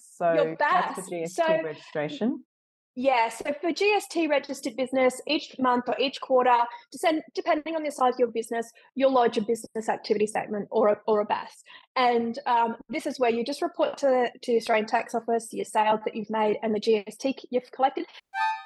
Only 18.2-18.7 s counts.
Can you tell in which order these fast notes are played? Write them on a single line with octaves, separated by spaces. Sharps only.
G5 A5 D#6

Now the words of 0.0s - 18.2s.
So Your BAS, that's for GST so, registration. Yeah, so for GST registered business, each month or each quarter, depending on the size of your business, you'll lodge a business activity statement or a, or a BAS. And um, this is where you just report to, to the Australian Tax Office your sales that you've made and the GST you've collected.